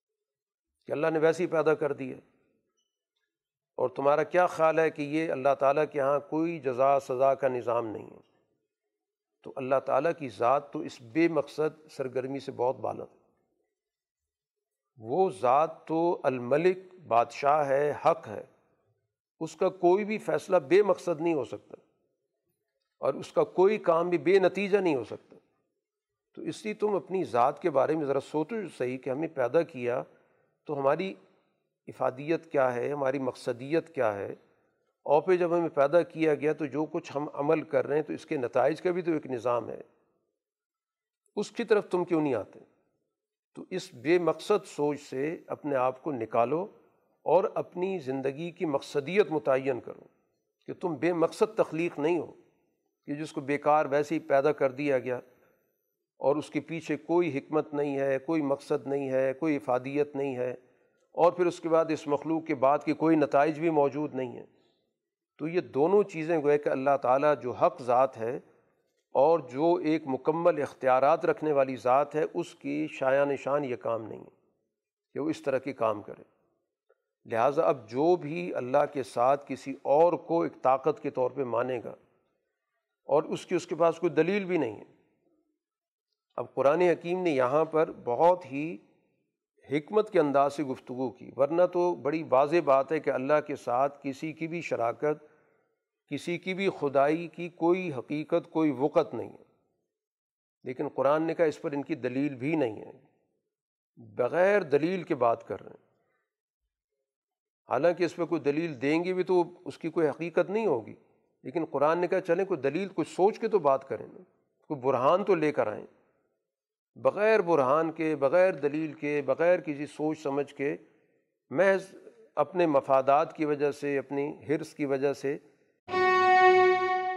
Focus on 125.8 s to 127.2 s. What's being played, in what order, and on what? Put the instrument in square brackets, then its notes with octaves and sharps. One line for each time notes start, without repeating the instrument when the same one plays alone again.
[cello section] F#4